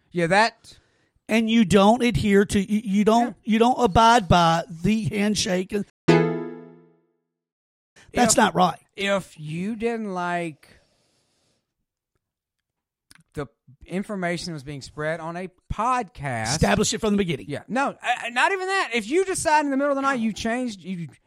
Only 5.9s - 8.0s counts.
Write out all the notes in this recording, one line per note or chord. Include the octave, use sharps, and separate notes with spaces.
E3 B3 E4 F4 G#4 A4